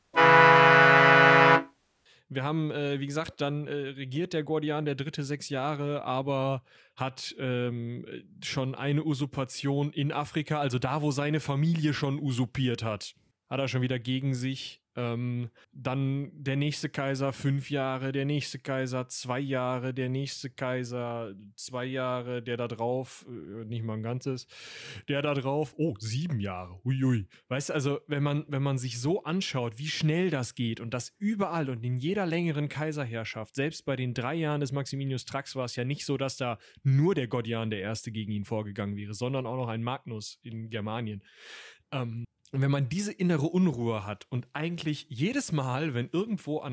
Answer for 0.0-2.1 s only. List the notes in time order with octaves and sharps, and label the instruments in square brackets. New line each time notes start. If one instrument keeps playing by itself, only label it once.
[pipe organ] C#3 E3 B4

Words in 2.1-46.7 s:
wir haben, äh, wie gesagt, dann äh, regiert der Gordian der dritte sechs Jahre, aber hat ähm, schon eine Usurpation in Afrika, also da, wo seine Familie schon usurpiert hat, hat er schon wieder gegen sich. Ähm, dann der nächste Kaiser fünf Jahre, der nächste Kaiser zwei Jahre, der nächste Kaiser zwei Jahre, der da drauf, äh, nicht mal ein ganzes, der da drauf, oh, sieben Jahre, huiui. Weißt du, also, wenn man, wenn man sich so anschaut, wie schnell das geht und das überall und in jeder längeren Kaiserherrschaft, selbst bei den drei Jahren des Maximinius Trax war es ja nicht so, dass da nur der Gordian der Erste gegen ihn vorgegangen wäre, sondern auch noch ein Magnus in Germanien. Ähm, und wenn man diese innere Unruhe hat und eigentlich jedes Mal, wenn irgendwo an